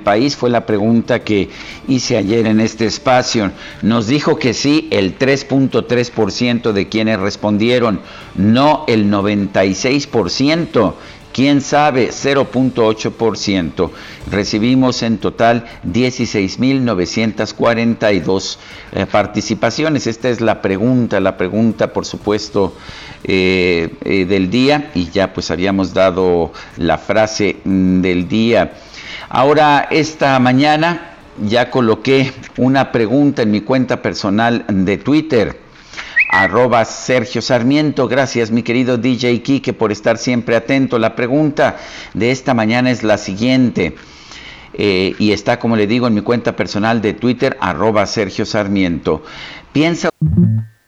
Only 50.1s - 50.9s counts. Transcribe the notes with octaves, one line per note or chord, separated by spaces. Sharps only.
D#3
E2
G#2
F3
A2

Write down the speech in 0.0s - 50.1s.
país? Fue la pregunta que hice ayer en este espacio. Nos dijo que sí el 3.3% de quienes respondieron, no el 96% quién sabe, 0.8%. Recibimos en total 16.942 eh, participaciones. Esta es la pregunta, la pregunta por supuesto eh, eh, del día y ya pues habíamos dado la frase mm, del día. Ahora, esta mañana ya coloqué una pregunta en mi cuenta personal de Twitter arroba Sergio Sarmiento. Gracias, mi querido DJ Kike, por estar siempre atento. La pregunta de esta mañana es la siguiente. eh, y está, como le digo, en mi cuenta personal de Twitter, arroba Sergio Sarmiento. ¿Piensa